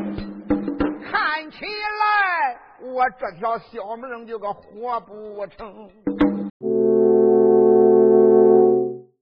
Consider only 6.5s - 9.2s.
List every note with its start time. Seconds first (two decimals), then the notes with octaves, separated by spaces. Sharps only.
6.63 C3 A3 F#4